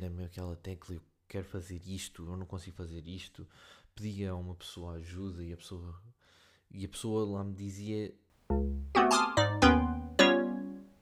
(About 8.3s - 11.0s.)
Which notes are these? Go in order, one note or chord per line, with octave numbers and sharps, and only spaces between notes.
C#2
A3 B3 C4 F#4 G4
G#5 A5 C6 D6 D#6 F6
G#2 D#4 D5
D#2 B3 C#4 B4 G5 C6
G3 B3 C#4 F4 C#5